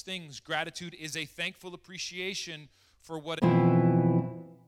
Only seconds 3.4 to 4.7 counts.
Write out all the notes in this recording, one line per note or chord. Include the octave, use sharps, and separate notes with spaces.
F2 B2 E3 E4 F4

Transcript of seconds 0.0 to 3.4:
things. Gratitude is a thankful appreciation for what